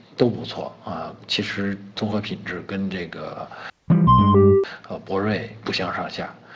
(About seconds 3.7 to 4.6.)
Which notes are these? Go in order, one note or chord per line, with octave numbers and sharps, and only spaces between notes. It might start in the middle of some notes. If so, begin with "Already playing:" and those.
E3 F3 G3
B1 C6
G2 G#3
G4